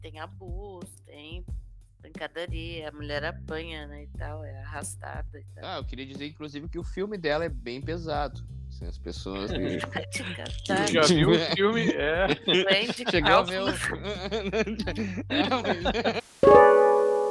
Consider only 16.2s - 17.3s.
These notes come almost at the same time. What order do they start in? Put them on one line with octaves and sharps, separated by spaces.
C#5 G#4 D5 B4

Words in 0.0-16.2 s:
tem abuso, tem pancadaria, a mulher apanha, né, e tal, é arrastada e tal. Ah, eu queria dizer, inclusive, que o filme dela é bem pesado. Assim, as pessoas. que- Prática, Tu tá? já viu o filme? É. Chegou a ver o.